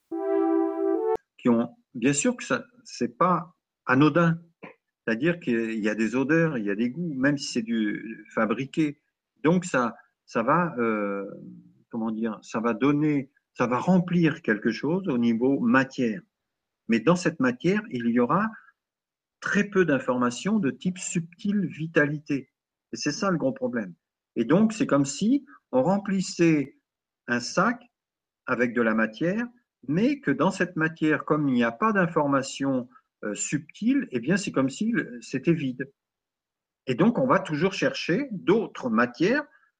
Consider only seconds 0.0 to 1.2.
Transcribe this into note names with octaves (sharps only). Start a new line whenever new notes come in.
E4 G4
F#4 A4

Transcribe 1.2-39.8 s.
qui ont bien sûr que ça c'est pas anodin. C'est-à-dire qu'il y a des odeurs, il y a des goûts, même si c'est du fabriqué. Donc ça ça va euh, comment dire, ça va donner, ça va remplir quelque chose au niveau matière. Mais dans cette matière, il y aura très peu d'informations de type subtil vitalité. Et c'est ça le gros problème. Et donc, c'est comme si on remplissait un sac avec de la matière, mais que dans cette matière, comme il n'y a pas d'information euh, subtile, eh bien, c'est comme si c'était vide. Et donc, on va toujours chercher d'autres matières